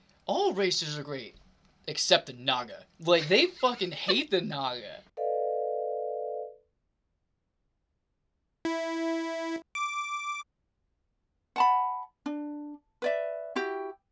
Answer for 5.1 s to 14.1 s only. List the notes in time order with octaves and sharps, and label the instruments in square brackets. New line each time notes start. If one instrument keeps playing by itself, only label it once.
[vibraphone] A4 B4 D5 D#5 F5
[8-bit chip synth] E4
D6
[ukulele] F#5 A5 B5
D4
B4 D5 E5
E4 F#4 G4 G5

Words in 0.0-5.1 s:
all races are great, except the Naga. Like they fucking hate the Naga.